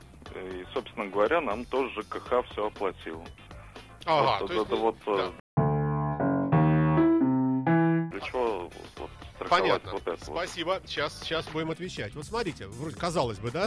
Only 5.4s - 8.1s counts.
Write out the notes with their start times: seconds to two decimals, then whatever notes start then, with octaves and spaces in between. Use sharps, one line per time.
5.57 D2
6.20 F#1
6.52 D#2
6.97 E4
7.20 C3
7.66 E3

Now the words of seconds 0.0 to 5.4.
и, собственно говоря, нам тоже ЖКХ все оплатил. Ага, вот то это есть, ну, вот э, да.